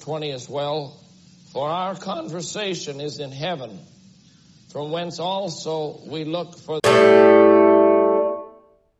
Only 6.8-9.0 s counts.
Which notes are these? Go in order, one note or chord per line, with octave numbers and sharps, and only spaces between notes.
A2 G3 A3 D5